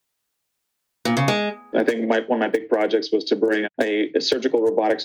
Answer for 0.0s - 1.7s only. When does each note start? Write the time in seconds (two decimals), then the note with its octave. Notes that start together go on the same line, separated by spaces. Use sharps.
1.05 A#2
1.17 C#3
1.28 G#3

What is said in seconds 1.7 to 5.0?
I think my, one of my big projects was to bring a, a surgical robotics